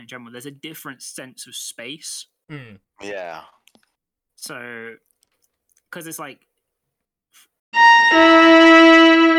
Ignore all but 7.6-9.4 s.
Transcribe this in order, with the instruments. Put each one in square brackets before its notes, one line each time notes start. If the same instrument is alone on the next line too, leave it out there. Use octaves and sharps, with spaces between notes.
[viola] A#5
E4